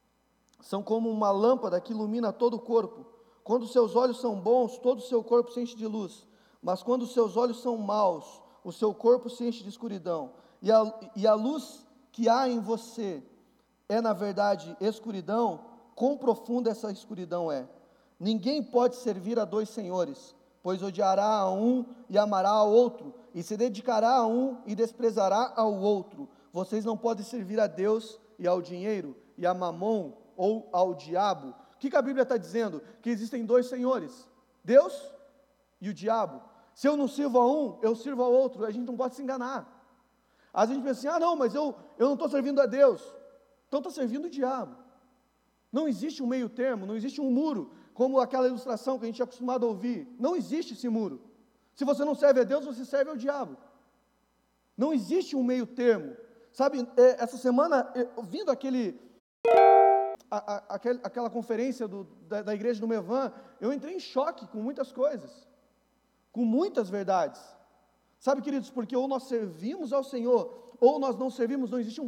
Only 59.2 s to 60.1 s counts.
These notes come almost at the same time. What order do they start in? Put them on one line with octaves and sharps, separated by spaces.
A#4 F5 E5 G4 G5